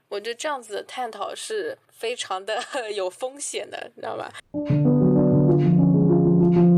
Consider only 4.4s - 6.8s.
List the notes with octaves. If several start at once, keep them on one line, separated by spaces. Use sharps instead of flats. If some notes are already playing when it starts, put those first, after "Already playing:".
D4
D3
B3
F#3
D4
D3
F4
F3
C#4
G#3
F4
F3
F4
F3